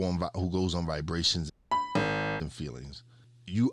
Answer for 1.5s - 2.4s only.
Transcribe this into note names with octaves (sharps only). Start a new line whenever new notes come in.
B5
G#1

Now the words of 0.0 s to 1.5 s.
on who goes on vibrations